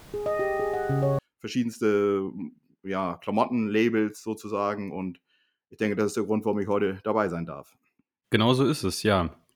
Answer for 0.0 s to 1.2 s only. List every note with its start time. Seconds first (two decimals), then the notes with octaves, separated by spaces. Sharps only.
0.14 G#4
0.26 D#5
0.39 G4
0.59 G#4
0.74 F#5
0.89 C#3
1.02 C#5